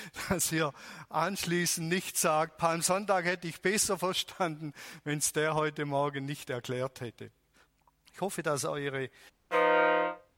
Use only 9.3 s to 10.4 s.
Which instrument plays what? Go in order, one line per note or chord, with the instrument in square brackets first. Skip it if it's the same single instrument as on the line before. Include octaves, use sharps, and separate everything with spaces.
[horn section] F3 D#4 [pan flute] B4